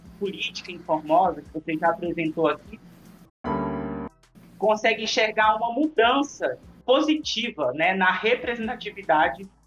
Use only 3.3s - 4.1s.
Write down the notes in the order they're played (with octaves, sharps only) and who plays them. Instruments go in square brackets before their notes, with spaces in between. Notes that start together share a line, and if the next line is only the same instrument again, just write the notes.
[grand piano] D2 D3 G3 A#3 C#4 B5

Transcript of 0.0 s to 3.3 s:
política em Formosa, que você já apresentou aqui,